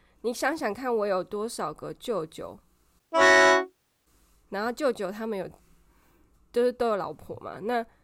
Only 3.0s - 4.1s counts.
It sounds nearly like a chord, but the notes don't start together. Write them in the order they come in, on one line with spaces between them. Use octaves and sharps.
E4 C#4 F#4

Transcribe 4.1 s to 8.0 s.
然后舅舅他们有，就是都有老婆嘛，那